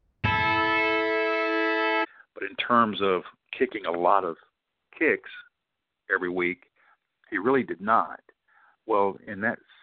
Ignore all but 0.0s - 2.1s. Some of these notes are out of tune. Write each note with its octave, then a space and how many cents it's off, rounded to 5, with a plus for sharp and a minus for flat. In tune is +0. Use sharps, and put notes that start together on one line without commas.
E4 -5 A4 -15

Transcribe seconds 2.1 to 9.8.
but in terms of kicking a lot of kicks every week, he really did not. Well, in that